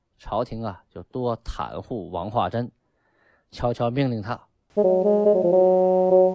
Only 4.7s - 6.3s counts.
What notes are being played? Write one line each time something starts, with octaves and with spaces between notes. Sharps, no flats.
G#3
F#3
G#3
G#3
F#3
F3
F#3
F#3